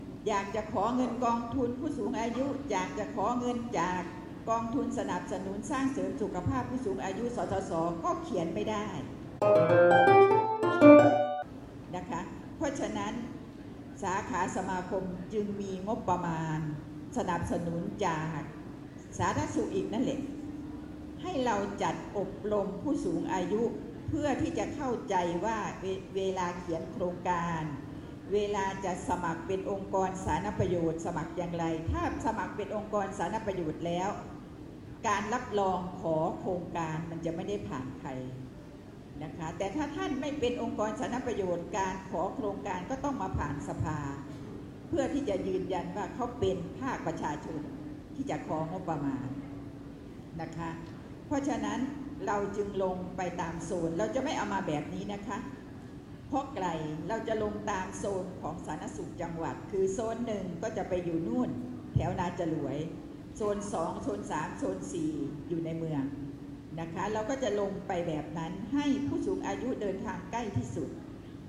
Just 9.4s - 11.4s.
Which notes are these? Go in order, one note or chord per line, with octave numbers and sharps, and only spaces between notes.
G#3
E3
F3
G5
G4
A4
F4
D4
F#5